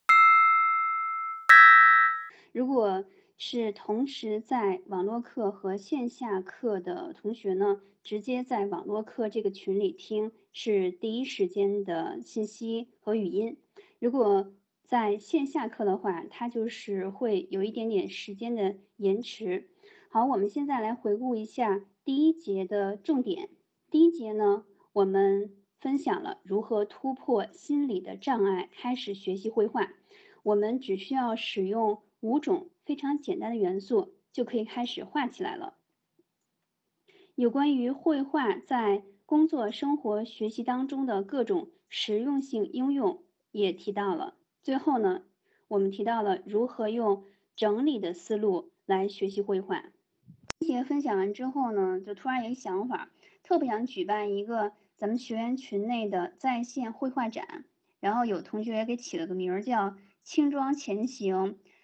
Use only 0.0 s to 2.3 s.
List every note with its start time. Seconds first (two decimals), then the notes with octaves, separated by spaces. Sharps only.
0.09 E6 C7
1.49 E6 G6 G#6 A#6 B6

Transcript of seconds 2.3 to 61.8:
如果。是同时在网络课和线下课的同学呢，直接在网络课这个群里听，是第一时间的信息和语音。如果在线下课的话，它就是会有一点点时间的延迟。好，我们现在来回顾一下第一节的重点。第一节呢，我们分享了如何突破心理的障碍，开始学习绘画。我们只需要使用五种。非常简单的元素就可以开始画起来了。有关于绘画在工作、生活、学习当中的各种实用性应用也提到了。最后呢，我们提到了如何用整理的思路来学习绘画。这些分享完之后呢，就突然有个想法，特别想举办一个咱们学员群内的在线绘画展。然后有同学给起了个名儿叫“轻装前行”。